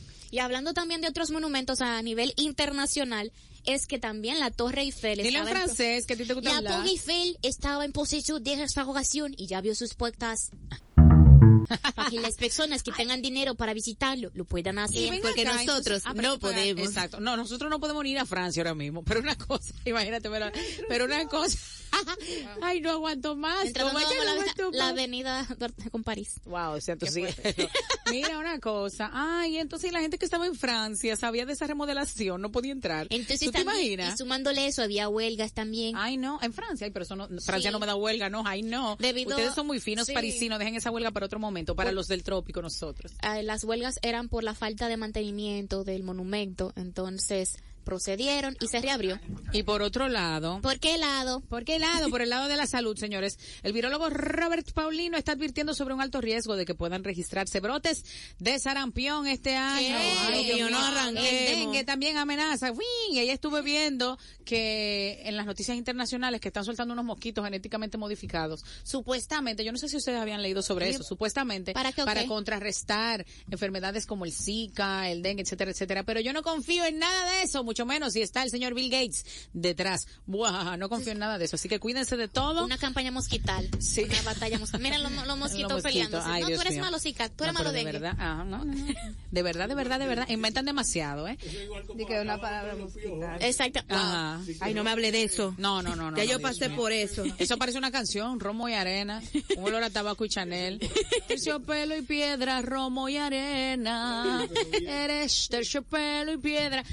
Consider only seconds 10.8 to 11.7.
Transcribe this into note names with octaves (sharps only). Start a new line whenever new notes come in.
D#2
D#2
C#2
A2